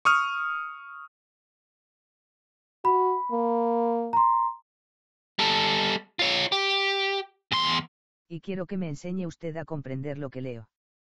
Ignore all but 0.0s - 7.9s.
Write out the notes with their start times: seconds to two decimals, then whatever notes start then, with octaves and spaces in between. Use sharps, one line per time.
0.05 C#6 D#6 F6
2.85 F#4 B5
3.32 A#3
4.13 A#5 C6
5.39 G3 A4
6.19 F4 C#5
6.52 G4
7.52 E2 C6